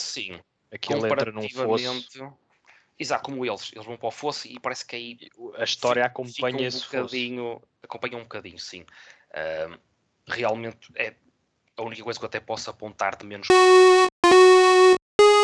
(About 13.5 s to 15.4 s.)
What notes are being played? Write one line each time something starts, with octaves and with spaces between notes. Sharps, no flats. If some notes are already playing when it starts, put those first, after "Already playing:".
Already playing: F#4
F4
F#4
G#4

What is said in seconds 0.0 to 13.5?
Sim. Aquilo entra num fosso. Exato, como eles, eles vão para o fosso e parece que aí a história acompanha um esse bocadinho, fosso. acompanha um bocadinho, sim. Uh, realmente é a única coisa que eu até posso apontar de menos